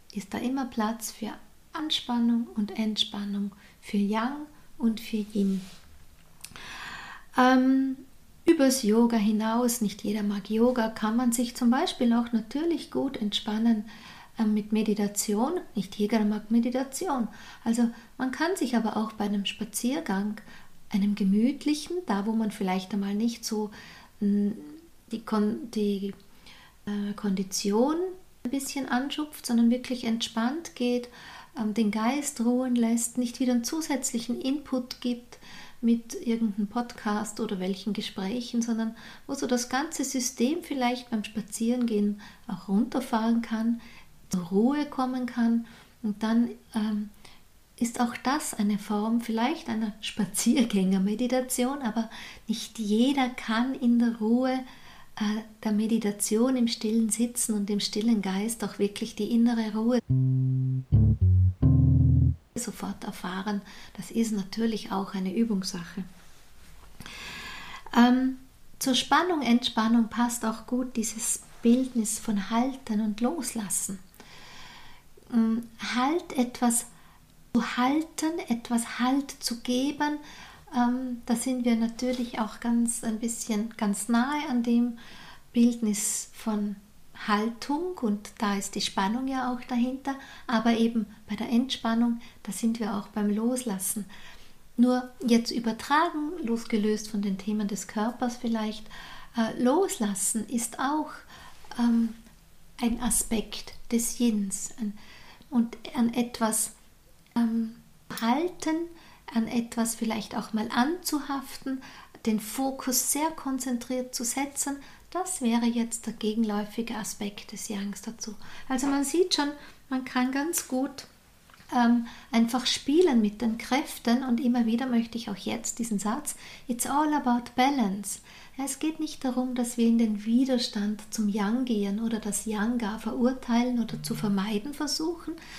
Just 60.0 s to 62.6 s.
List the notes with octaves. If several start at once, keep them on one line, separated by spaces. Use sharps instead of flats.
C3
C#2 G#2 G3 A3
F#2
E2 B2 D3 C4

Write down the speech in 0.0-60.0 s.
ist da immer Platz für Anspannung und Entspannung, für Yang und für Yin. Ähm, übers Yoga hinaus, nicht jeder mag Yoga, kann man sich zum Beispiel auch natürlich gut entspannen äh, mit Meditation. Nicht jeder mag Meditation. Also man kann sich aber auch bei einem Spaziergang, einem gemütlichen, da wo man vielleicht einmal nicht so die, die äh, Kondition ein bisschen anschupft, sondern wirklich entspannt geht, ähm, den Geist ruhen lässt, nicht wieder einen zusätzlichen Input gibt mit irgendeinem Podcast oder welchen Gesprächen, sondern wo so das ganze System vielleicht beim Spazierengehen auch runterfahren kann, zur Ruhe kommen kann und dann ähm, ist auch das eine Form vielleicht einer Spaziergängermeditation, aber nicht jeder kann in der Ruhe äh, der Meditation im stillen Sitzen und im stillen Geist auch wirklich die innere Ruhe